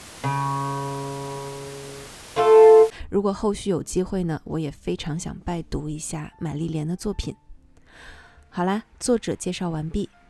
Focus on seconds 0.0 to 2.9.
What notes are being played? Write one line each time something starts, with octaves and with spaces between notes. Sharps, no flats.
C#3
A3 F4 A4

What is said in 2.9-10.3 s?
如果后续有机会呢，我也非常想拜读一下玛丽莲的作品。好啦，作者介绍完毕。